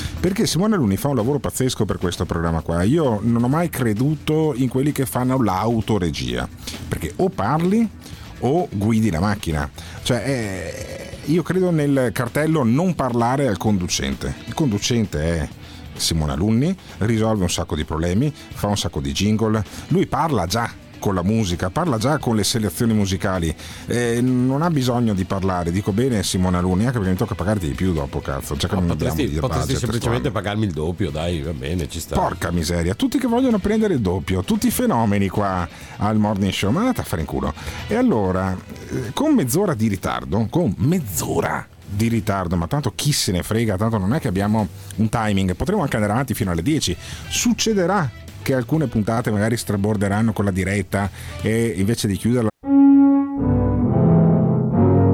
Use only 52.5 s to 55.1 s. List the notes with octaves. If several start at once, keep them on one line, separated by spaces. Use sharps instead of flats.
C#4
B1 G2 D3 B3
E2 G#2 C3 E3 F3 A3
G2 C#3 F3 F#3 A#3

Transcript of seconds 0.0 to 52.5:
Perché Simone Aluni fa un lavoro pazzesco per questo programma qua. Io non ho mai creduto in quelli che fanno l'autoregia. Perché o parli o guidi la macchina. Cioè, eh, io credo nel cartello non parlare al conducente. Il conducente è Simone Alunni, risolve un sacco di problemi, fa un sacco di jingle, lui parla già con la musica, parla già con le selezioni musicali, eh, non ha bisogno di parlare, dico bene Simone Alunni, anche perché mi tocca pagarti di più dopo, cazzo, non abbiamo Potresti, potresti budget semplicemente pagarmi il doppio, dai, va bene, ci sta. Porca miseria, tutti che vogliono prendere il doppio, tutti i fenomeni qua al morning show, ma andate a fare in culo. E allora, eh, con mezz'ora di ritardo, con mezz'ora di ritardo, ma tanto chi se ne frega, tanto non è che abbiamo un timing, potremo anche andare avanti fino alle 10. Succederà che alcune puntate magari straborderanno con la diretta e invece di chiuderla